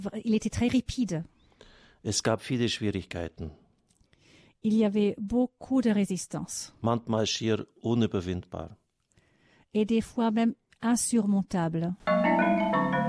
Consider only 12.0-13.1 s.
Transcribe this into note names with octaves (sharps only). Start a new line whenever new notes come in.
F#3 G#3 A#3 D#5 C#6
B3 D4 E4 D5 E5
G3 G#3 D#4
E5 A5
D3 F#3 C4 D4 C#6
D3 A3 C5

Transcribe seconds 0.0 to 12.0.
il était très rapide. Es gab viele Schwierigkeiten. Il y avait beaucoup de résistance Manchmal schier unüberwindbar. et des fois même insurmontable.